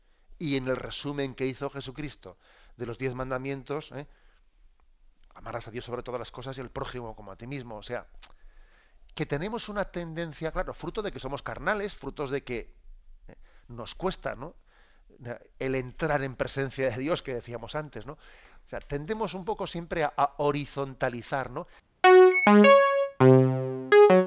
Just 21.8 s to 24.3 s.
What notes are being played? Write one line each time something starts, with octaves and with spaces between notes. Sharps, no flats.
F#4
C#7
G#3
C#5
C3
G#4
F#3